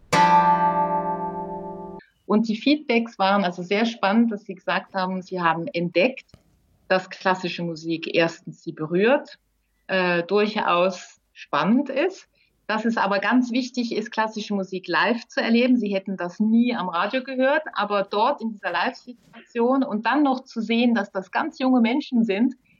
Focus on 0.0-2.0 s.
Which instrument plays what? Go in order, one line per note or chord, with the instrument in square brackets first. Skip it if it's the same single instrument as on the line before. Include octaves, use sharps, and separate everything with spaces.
[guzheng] F3 G3 D4 E4 G4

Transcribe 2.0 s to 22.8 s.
Und die Feedbacks waren also sehr spannend, dass sie gesagt haben, sie haben entdeckt, dass klassische Musik erstens sie berührt, äh, durchaus spannend ist, dass es aber ganz wichtig ist, klassische Musik live zu erleben. Sie hätten das nie am Radio gehört, aber dort in dieser Live-Situation und dann noch zu sehen, dass das ganz junge Menschen sind,